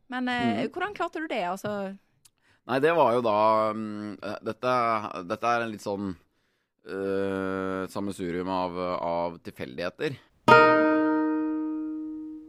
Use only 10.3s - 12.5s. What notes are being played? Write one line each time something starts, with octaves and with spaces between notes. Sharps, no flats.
D#4 A#4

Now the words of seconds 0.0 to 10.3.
Men eh, Mm. hvordan klarte du det? Altså, Nei, det var jo da mm, eh, dette, dette er en litt sånn uh, sammensurium av, av tilfeldigheter.